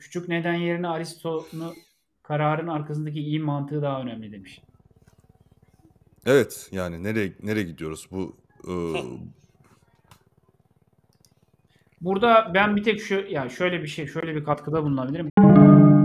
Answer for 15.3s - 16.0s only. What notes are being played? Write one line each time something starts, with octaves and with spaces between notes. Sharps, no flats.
G3
D3
E3
D4
D3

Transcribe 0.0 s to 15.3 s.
Küçük neden yerine Aristo'nu kararın arkasındaki iyi mantığı daha önemli demiş. Evet yani nereye nereye gidiyoruz bu e, Burada ben bir tek şu yani şöyle bir şey şöyle bir katkıda bulunabilirim.